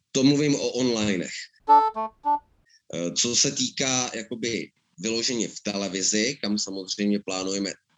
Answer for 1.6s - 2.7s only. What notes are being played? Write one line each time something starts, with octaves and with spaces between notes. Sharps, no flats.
D4 A4
A3
D4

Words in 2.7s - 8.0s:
Eh, co se týká jakoby vyloženě v televizi, kam samozřejmě plánujeme